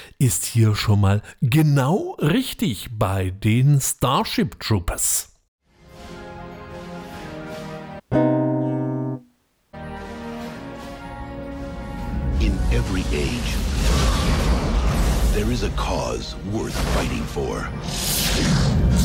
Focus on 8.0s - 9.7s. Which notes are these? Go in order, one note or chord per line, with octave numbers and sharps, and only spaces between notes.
C3 B3 D#4